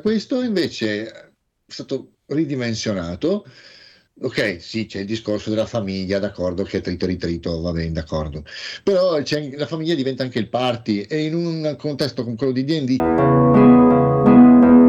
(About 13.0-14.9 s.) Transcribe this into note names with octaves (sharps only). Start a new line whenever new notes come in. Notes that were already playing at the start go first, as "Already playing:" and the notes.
Already playing: E2 E3 B3 E4 B4
C#3
G#3 B3 E4 G#4
C#3
G#3 B3 E4 G#4
E2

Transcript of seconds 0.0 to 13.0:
Questo invece è stato ridimensionato. Ok, sì, c'è il discorso della famiglia, d'accordo, che è trito ritrito, va bene, d'accordo. Però la famiglia diventa anche il party e in un contesto come quello di D&D